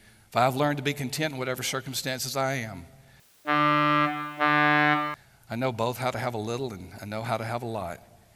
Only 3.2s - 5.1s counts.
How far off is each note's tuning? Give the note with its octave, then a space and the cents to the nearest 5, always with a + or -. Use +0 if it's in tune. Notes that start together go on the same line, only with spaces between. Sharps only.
D3 +20
D3 +25